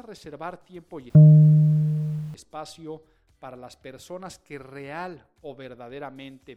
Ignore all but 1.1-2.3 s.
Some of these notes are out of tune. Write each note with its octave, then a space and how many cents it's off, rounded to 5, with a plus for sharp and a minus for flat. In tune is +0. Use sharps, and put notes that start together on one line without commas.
D#3 -30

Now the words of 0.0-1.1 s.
a reservar tiempo y